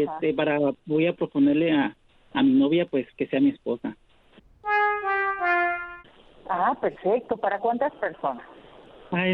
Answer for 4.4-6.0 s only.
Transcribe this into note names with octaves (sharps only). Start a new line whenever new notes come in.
G#4
G4
F4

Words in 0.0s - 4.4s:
este para voy a proponerle a, a mi novia pues que sea mi esposa.